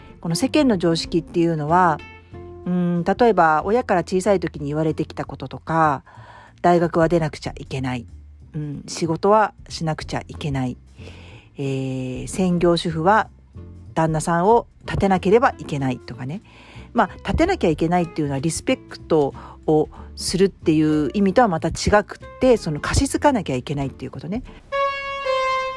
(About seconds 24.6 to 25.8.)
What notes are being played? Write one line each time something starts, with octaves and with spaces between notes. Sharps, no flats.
C#5
C5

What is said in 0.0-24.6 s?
この世間の常識っていうのは、うん例えば親から小さい時に言われてきたこととか、大学は出なくちゃいけない。うん、仕事はしなくちゃいけない。えー、専業主婦は旦那さんを立てなければいけないとかね。まあ、立てなきゃいけないっていうのはリスペクトをするっていう意味とはまた違くってその貸し付かなきゃいけないっていうことね